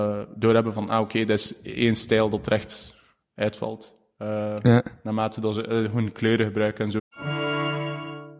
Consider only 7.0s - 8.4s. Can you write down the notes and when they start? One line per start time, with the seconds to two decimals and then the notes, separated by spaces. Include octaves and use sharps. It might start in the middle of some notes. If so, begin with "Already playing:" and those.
7.17 D3 E4 C#6 F6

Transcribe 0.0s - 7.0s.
doorhebben van, ah oké, dat is één stijl dat er echt uitvalt. Ja. naarmate dat ze hun kleuren gebruiken en zo.